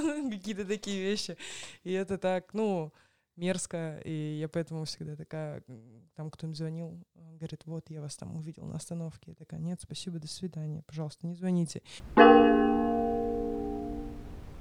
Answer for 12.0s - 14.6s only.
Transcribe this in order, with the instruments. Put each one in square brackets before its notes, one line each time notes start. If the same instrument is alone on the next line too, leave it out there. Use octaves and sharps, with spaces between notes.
[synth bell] A#3 D4 G#4 A#4 F5 G5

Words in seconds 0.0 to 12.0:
какие-то такие вещи. И это так, ну, мерзко, и я поэтому всегда такая, там кто-нибудь звонил, говорит, вот, я вас там увидел на остановке. Я такая, нет, спасибо, до свидания, пожалуйста, не звоните.